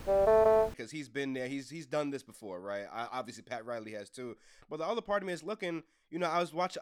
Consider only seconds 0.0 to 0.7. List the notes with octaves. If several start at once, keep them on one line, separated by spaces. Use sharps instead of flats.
G3
A3
A3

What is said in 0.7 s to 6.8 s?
Because he's been there. He's he's done this before, right? I, obviously, Pat Riley has too. But the other part of me is looking. You know, I was watching.